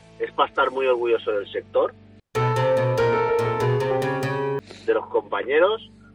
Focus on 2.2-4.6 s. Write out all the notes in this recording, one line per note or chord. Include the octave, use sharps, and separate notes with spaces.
B2 A4
C3
B2
A#2 A#4
A4
A#4
A#2
A4
B2 G#4
C3
G4
C#3
C#3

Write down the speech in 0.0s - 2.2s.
Es para estar muy orgulloso del sector,